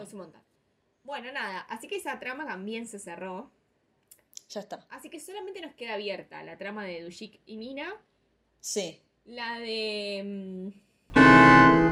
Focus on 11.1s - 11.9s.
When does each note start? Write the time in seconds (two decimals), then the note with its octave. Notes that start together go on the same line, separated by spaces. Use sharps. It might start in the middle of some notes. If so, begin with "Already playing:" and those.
11.16 C3 D#3 E3 A3 C#4 G#4 C6 F#6